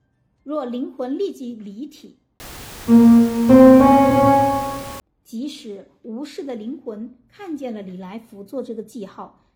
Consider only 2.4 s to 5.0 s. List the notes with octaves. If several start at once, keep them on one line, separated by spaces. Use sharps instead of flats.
A#3
C4
C#4
C#4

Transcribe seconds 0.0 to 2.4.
若灵魂立即离体，